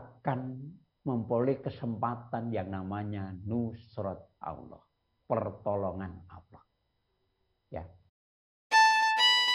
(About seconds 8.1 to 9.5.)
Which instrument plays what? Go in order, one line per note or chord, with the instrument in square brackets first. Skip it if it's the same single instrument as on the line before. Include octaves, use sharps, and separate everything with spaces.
[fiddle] A5
B5